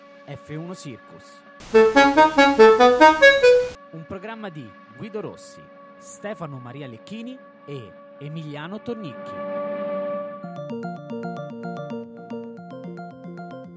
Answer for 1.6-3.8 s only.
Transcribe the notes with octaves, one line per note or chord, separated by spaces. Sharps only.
A3
C#4
D#4
C#4
A3
B3
D#4
C#5
B4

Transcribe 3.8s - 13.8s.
un programma di Guido Rossi, Stefano Maria Lecchini e Emiliano Tornicchi.